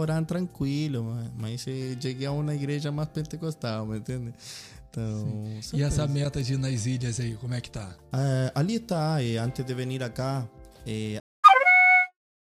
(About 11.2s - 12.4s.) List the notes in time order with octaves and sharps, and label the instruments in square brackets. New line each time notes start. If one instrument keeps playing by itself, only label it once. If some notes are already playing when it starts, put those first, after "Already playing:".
[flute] D#6
G5
C5
C#5
F#5